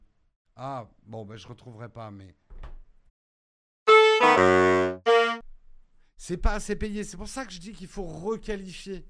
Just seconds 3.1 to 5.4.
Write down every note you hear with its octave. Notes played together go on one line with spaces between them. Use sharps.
A4
D#3 A3 B3
F#2
A#3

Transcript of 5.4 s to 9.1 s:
C'est pas assez payé. C'est pour ça que je dis qu'il faut requalifier.